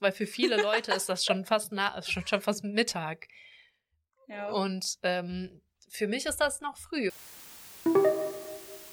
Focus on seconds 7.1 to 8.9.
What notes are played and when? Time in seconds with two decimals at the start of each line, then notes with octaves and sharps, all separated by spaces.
7.86 E4
7.95 G4
8.05 D#5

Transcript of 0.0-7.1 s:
Weil für viele Leute ist das schon fast nah, schon, schon fast Mittag. Ja. Und ähm, für mich ist das noch früh.